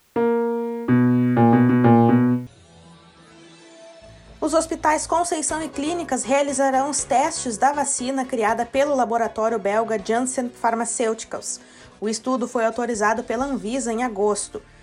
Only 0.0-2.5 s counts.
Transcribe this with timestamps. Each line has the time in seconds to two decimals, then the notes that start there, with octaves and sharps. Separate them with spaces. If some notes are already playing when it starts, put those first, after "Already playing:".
0.16 A#3
0.88 B2
1.37 A#2
1.53 B2
1.69 B2
1.84 A#2
2.09 B2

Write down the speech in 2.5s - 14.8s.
Os hospitais Conceição e Clínicas realizarão os testes da vacina criada pelo laboratório belga Janssen Pharmaceuticals. O estudo foi autorizado pela Anvisa em agosto.